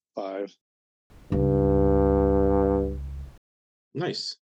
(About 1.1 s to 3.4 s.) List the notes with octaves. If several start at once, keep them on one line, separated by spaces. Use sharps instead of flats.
C#2 G2